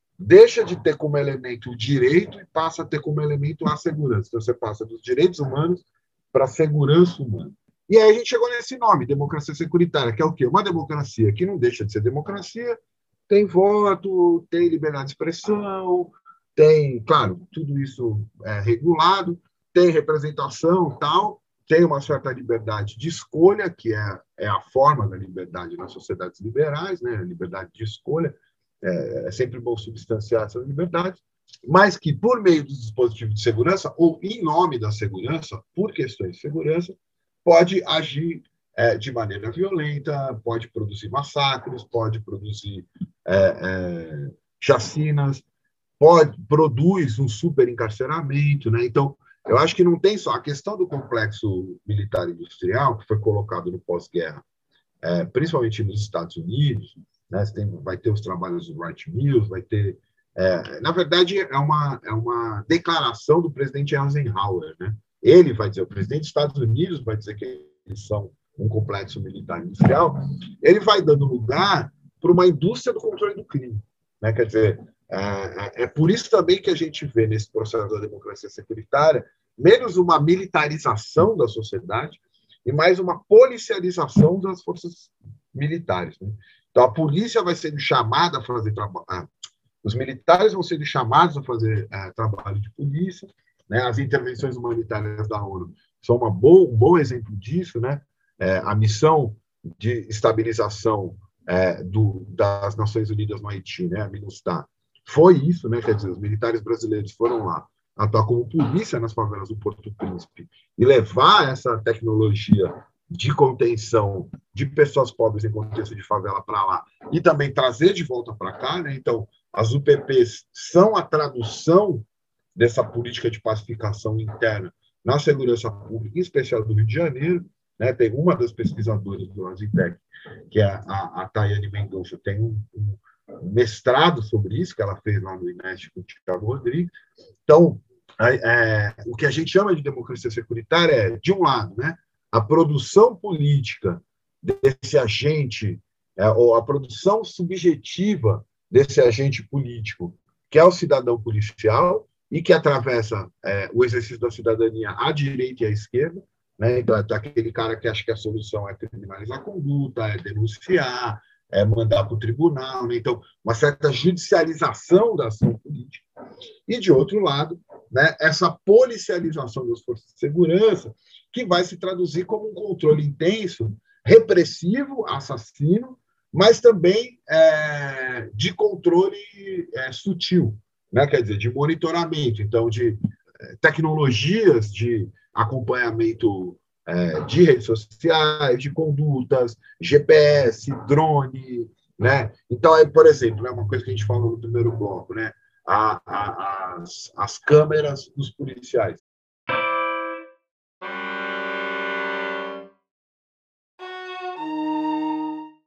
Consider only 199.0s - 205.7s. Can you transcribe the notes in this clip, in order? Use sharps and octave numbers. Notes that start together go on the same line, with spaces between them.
E4 C5 D5 B5 D6
F#2 F#3 G3
F#4
D#3 D#4 A#5